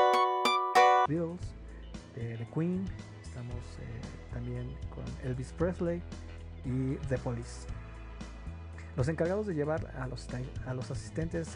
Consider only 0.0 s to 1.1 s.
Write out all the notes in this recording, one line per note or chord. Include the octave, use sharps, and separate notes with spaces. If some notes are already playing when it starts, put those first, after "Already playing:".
Already playing: F#4 B4 D5
C#6
D6
F#4 B4 D5 D6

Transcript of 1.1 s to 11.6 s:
Beatles, The Queen, estamos eh, también con Elvis Presley y The Police. Los encargados de llevar a los, a los asistentes